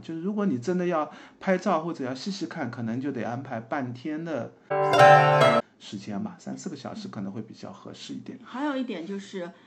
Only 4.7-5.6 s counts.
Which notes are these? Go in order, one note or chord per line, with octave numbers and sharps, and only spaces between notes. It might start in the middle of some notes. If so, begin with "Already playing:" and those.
Already playing: D3 G3
F5
D3 A3 C4 G5
A#2 F3 A#3 E5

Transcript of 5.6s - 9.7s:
时间吧，三四个小时可能会比较合适一点。还有一点就是，